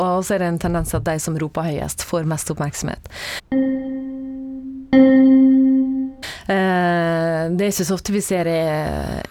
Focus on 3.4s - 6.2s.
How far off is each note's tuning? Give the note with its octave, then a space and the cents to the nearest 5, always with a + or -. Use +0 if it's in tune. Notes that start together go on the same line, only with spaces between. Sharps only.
C4 +25
C4 +20